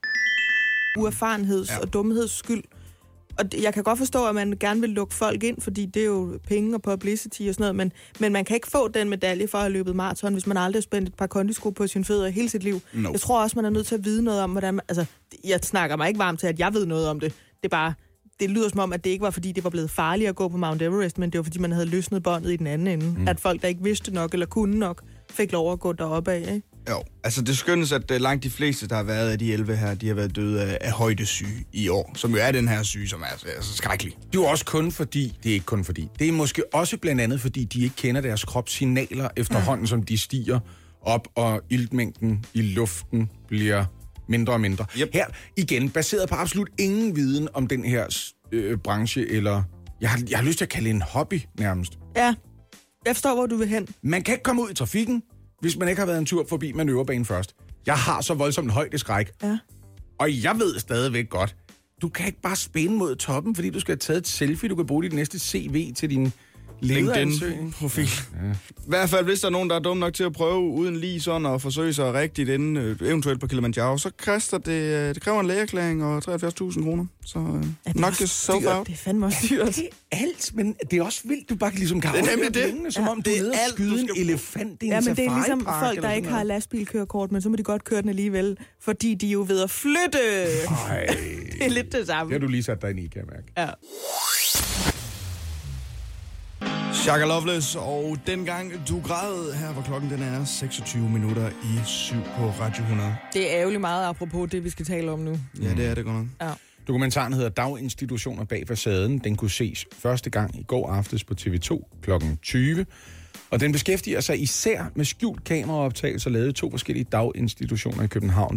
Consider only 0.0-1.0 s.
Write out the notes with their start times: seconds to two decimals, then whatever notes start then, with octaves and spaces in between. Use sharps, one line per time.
0.04 A6
0.15 B6
0.26 G7
0.38 E7
0.49 A6